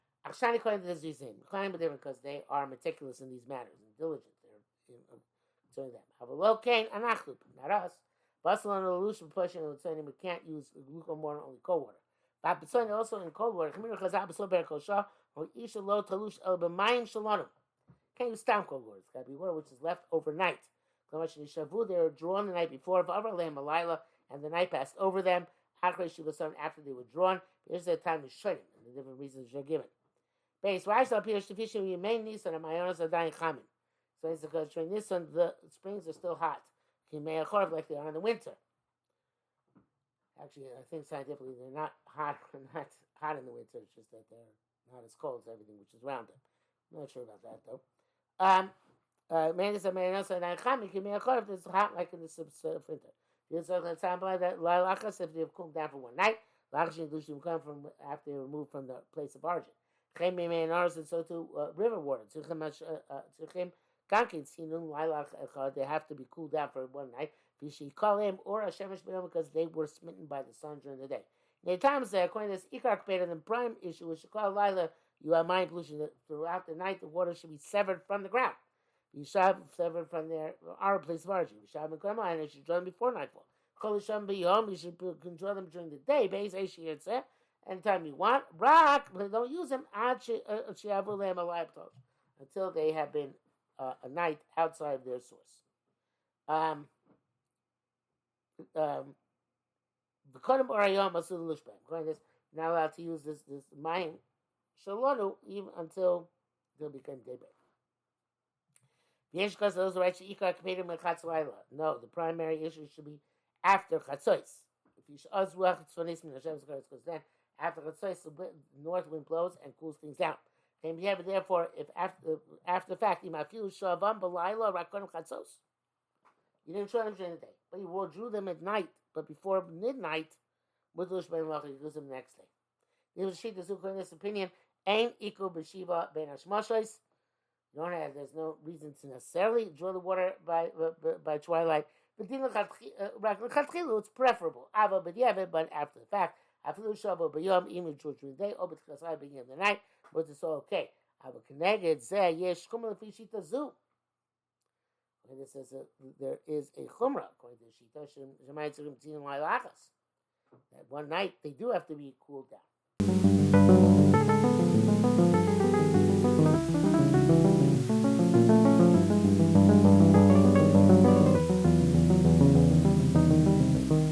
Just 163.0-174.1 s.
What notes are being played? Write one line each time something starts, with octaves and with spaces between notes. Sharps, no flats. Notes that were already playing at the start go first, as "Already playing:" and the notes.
Already playing: G2 G#3
F#3
G2
D3
G2 B4
F#3
G2
D3
A2 A4
G#4
G#3 A4
B3
F3
A2
G#3
B3
F3
G2 A4
G3 G#4
B3 G4
G#4
D#3
G2 F#4
G3
B3
D#3
D#4
C#2 E4
E3
D4
G3 D#4
C#3 E4
C#2 F#4
E3
G3
C#3
A#2
A3
C#4
F3
A#2 F4
A3
C#4
F3
G2 E4
G#3
G2
E3
G2
G#3
G2
E3
G2 G#4
F#3 C#5
D5
B3
D#3 C#5
G2
F#3
B3 D5
C#5
D#3
C5
E2 B4
F#3
E2 F4
C#3
E2
F#3
E2
C#3
E2
D#3
G3
C3
E2 D#4
D#3
G3
C3
C2
D#3